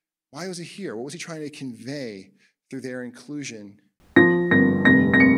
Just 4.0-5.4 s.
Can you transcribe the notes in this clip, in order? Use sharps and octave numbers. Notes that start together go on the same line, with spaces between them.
F3 A#6
G1 A#6
F1 A#6
A#6
C#7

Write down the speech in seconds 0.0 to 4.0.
Why was he here? What was he trying to convey through their inclusion